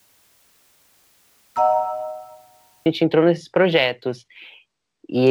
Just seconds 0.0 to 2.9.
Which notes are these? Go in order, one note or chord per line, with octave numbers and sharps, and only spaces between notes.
D#5 F#5 A#5 E6